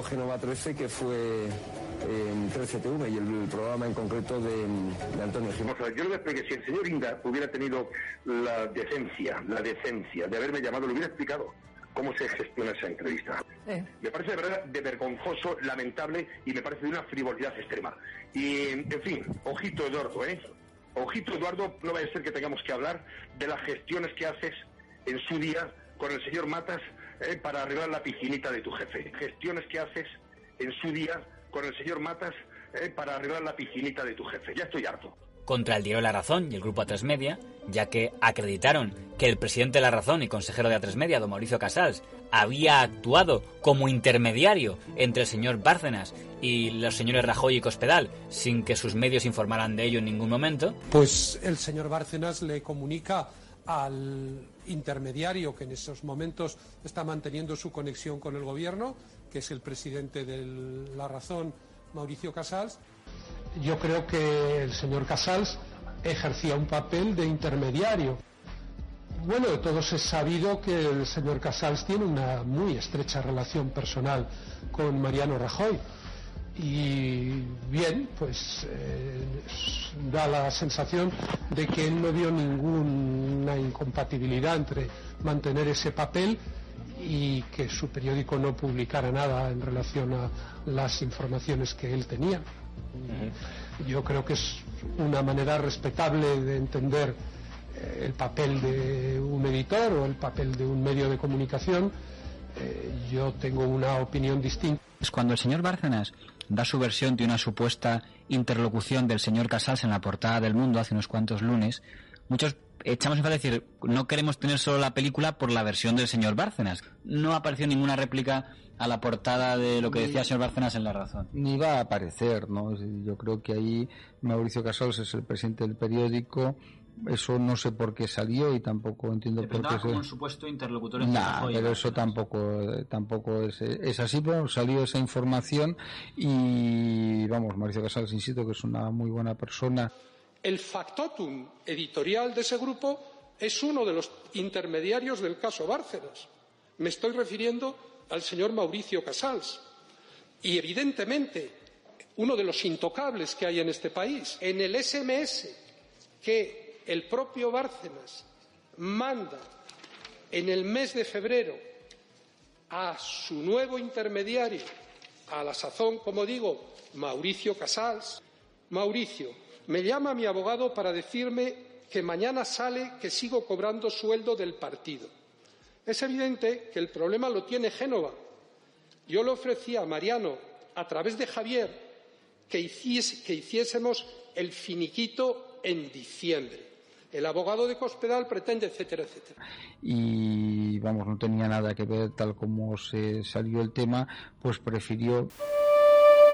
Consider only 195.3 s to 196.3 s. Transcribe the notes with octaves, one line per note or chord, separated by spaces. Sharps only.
D5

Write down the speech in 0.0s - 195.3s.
Génova 13, que fue en 13TV y el, programa en concreto de, Antonio Jiménez. yo le que si el señor Inda hubiera tenido la decencia, la decencia de haberme llamado, lo hubiera explicado cómo se gestiona esa entrevista. Me parece de verdad de vergonzoso, lamentable y me parece de una frivolidad extrema. Y, en fin, ojito Eduardo, ¿eh? Ojito Eduardo, no vaya a ser que tengamos que hablar de las gestiones que haces en su día con el señor Matas ¿eh? para arreglar la piscinita de tu jefe. Gestiones que haces en su día con el señor Matas ¿eh? para arreglar la piscinita de tu jefe. Ya estoy harto contra el diario La Razón y el grupo A3 Media, ya que acreditaron que el presidente de La Razón y consejero de A3 Media, don Mauricio Casals, había actuado como intermediario entre el señor Bárcenas y los señores Rajoy y Cospedal, sin que sus medios informaran de ello en ningún momento. Pues el señor Bárcenas le comunica al intermediario que en esos momentos está manteniendo su conexión con el gobierno, que es el presidente de La Razón, Mauricio Casals, yo creo que el señor Casals ejercía un papel de intermediario. Bueno, de todos es sabido que el señor Casals tiene una muy estrecha relación personal con Mariano Rajoy. Y bien, pues eh, da la sensación de que él no vio ninguna incompatibilidad entre mantener ese papel y que su periódico no publicara nada en relación a las informaciones que él tenía. Yo creo que es una manera respetable de entender eh, el papel de un editor o el papel de un medio de comunicación. Eh, yo tengo una opinión distinta. Es cuando el señor Bárcenas da su versión de una supuesta interlocución del señor Casals en la portada del Mundo hace unos cuantos lunes, muchos echamos en falta decir, no queremos tener solo la película por la versión del señor Bárcenas. No apareció ninguna réplica a la portada de lo que decía el señor Bárcenas en La Razón. Ni va a aparecer, ¿no? Yo creo que ahí Mauricio Casals es el presidente del periódico. Eso no sé por qué salió y tampoco entiendo por qué. como un supuesto interlocutor nah, pero eso tampoco, tampoco es, es así. Pero salió esa información y vamos, Mauricio Casals, insisto que es una muy buena persona. El factotum editorial de ese grupo es uno de los intermediarios del caso Bárcenas. Me estoy refiriendo al señor Mauricio Casals. Y, evidentemente, uno de los intocables que hay en este país. En el SMS que el propio Bárcenas manda en el mes de febrero a su nuevo intermediario, a la sazón, como digo, Mauricio Casals, Mauricio, me llama mi abogado para decirme que mañana sale que sigo cobrando sueldo del partido. Es evidente que el problema lo tiene Génova. Yo le ofrecía a Mariano, a través de Javier, que, hiciésemos el finiquito en diciembre. El abogado de Cospedal pretende, etcétera, etcétera. Y vamos, no tenía nada que ver tal como se salió el tema, pues prefirió,